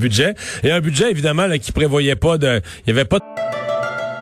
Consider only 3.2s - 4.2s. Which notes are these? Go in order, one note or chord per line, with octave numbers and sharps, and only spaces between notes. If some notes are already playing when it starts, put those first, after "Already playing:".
Already playing: A3 D4
E5
D5
E5
F5
E5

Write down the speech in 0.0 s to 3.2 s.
budget. Et un budget évidemment là, qui prévoyait pas de, il y avait pas